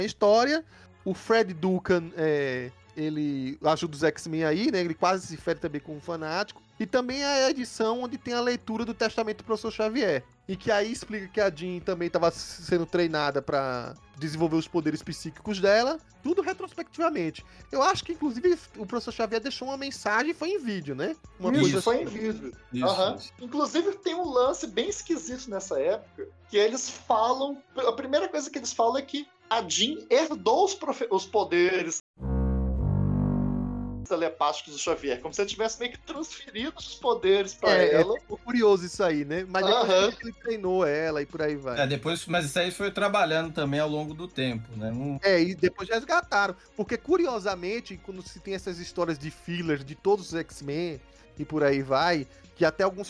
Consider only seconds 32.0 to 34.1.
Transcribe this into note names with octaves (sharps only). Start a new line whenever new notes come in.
C2
G1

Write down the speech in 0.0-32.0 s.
história, O Fred Duncan é, ele ajuda os X-Men aí, né? Ele quase se fere também com um fanático. E também é a edição onde tem a leitura do Testamento do Professor Xavier. E que aí explica que a Jean também estava sendo treinada para desenvolver os poderes psíquicos dela. Tudo retrospectivamente. Eu acho que, inclusive, o Professor Xavier deixou uma mensagem foi em vídeo, né? Uma isso, coisa foi assim. em vídeo. Isso, uhum. isso. Inclusive, tem um lance bem esquisito nessa época. Que eles falam. A primeira coisa que eles falam é que a Jean herdou os, os, poderes